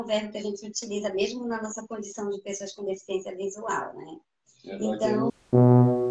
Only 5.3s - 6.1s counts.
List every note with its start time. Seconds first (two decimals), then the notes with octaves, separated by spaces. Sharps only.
5.53 B2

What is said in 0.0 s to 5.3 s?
verbo que a gente utiliza mesmo na nossa condição de pessoas com deficiência visual, né? Então,